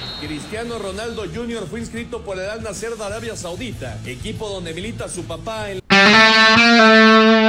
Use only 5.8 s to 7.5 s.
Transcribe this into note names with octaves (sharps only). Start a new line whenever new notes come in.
G3
G#3
A3
A#3
A3